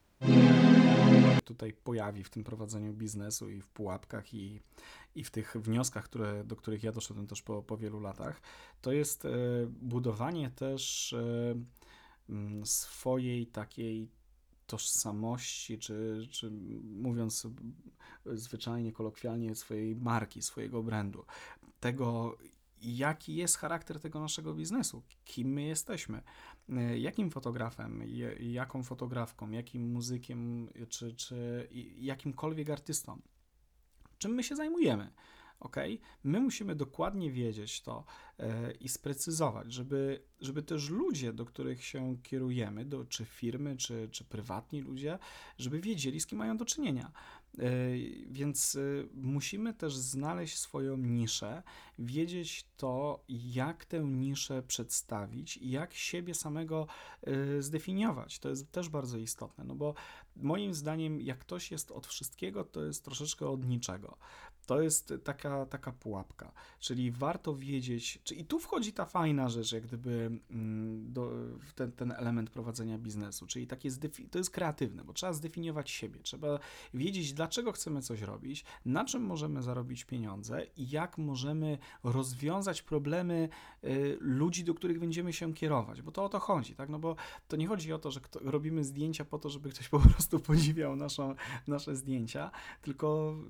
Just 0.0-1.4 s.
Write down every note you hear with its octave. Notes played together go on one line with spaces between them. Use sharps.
C3 E3 G#3 B3 C5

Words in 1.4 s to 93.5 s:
tutaj pojawi w tym prowadzeniu biznesu i w pułapkach i, i w tych wnioskach, które, do których ja doszedłem też po, po wielu latach, to jest budowanie też swojej takiej tożsamości, czy, czy mówiąc zwyczajnie, kolokwialnie, swojej marki, swojego brandu, tego, jaki jest charakter tego naszego biznesu, kim my jesteśmy, jakim fotografem, jaką fotografką, jakim muzykiem, czy, czy jakimkolwiek artystą, czym my się zajmujemy ok? My musimy dokładnie wiedzieć to e, i sprecyzować, żeby, żeby też ludzie, do których się kierujemy, do, czy firmy, czy, czy prywatni ludzie, żeby wiedzieli, z kim mają do czynienia. E, więc e, musimy też znaleźć swoją niszę, wiedzieć to, jak tę niszę przedstawić jak siebie samego zdefiniować. To jest też bardzo istotne, no bo moim zdaniem, jak ktoś jest od wszystkiego, to jest troszeczkę od niczego. To jest taka, taka pułapka, czyli warto wiedzieć, czy, i tu wchodzi ta fajna rzecz, jak gdyby mm, do, ten, ten element prowadzenia biznesu, czyli takie to jest kreatywne, bo trzeba zdefiniować siebie, trzeba wiedzieć, dlaczego chcemy coś robić, na czym możemy zarobić pieniądze i jak możemy rozwiązać problemy y, ludzi, do których będziemy się kierować, bo to o to chodzi, tak? No bo to nie chodzi o to, że kto, robimy zdjęcia po to, żeby ktoś po prostu podziwiał naszą, nasze zdjęcia, tylko